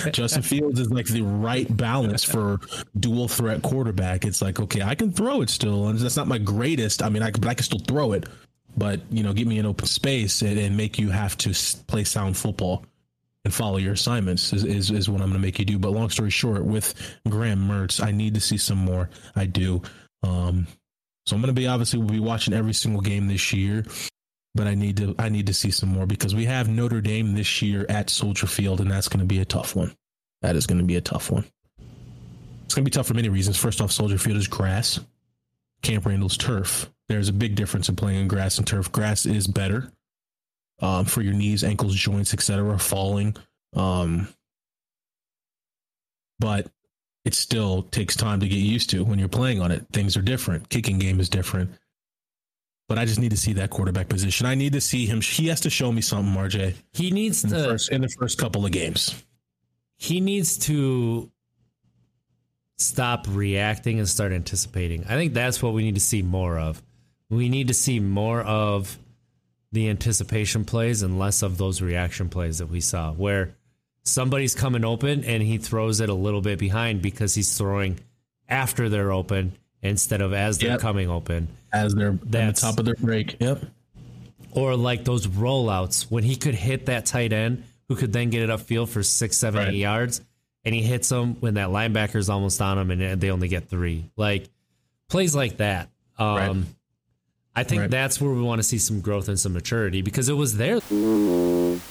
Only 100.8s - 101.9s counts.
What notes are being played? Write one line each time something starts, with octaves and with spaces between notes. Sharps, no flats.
G#2
A2
G#2
F2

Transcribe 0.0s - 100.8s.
Justin Fields is like the right balance for dual threat quarterback. It's like, okay, I can throw it still, and that's not my greatest. I mean, I can, but I can still throw it, but you know, give me an open space and, and make you have to play sound football and follow your assignments is, is, is what I'm going to make you do. But long story short, with Graham Mertz, I need to see some more. I do. Um, so I'm going to be obviously we'll be watching every single game this year. But I need to I need to see some more because we have Notre Dame this year at Soldier Field, and that's going to be a tough one. That is going to be a tough one. It's going to be tough for many reasons. First off, Soldier Field is grass. Camp Randall's turf. There's a big difference in playing in grass and turf. Grass is better um, for your knees, ankles, joints, etc. Falling, um, but it still takes time to get used to when you're playing on it. Things are different. Kicking game is different. But I just need to see that quarterback position. I need to see him. He has to show me something, RJ. He needs in to the first, in the first couple of games. He needs to stop reacting and start anticipating. I think that's what we need to see more of. We need to see more of the anticipation plays and less of those reaction plays that we saw where somebody's coming open and he throws it a little bit behind because he's throwing after they're open instead of as they're Yep. coming open. As they're at the top of their break. Yep. Or like those rollouts when he could hit that tight end who could then get it upfield for six, seven, Right. eight yards, and he hits them when that linebacker's almost on him and they only get three. Like plays like that. Um, Right. I think Right. that's where we want to see some growth and some maturity because it was there